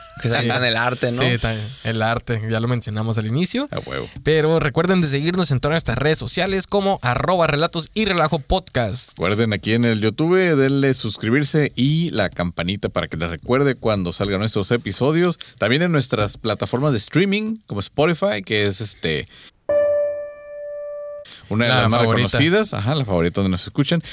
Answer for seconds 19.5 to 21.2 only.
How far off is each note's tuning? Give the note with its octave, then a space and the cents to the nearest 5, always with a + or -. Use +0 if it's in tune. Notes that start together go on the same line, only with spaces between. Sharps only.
D5 -10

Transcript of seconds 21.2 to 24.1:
una de La las más favorita. reconocidas. Ajá, la favorita donde nos escuchan.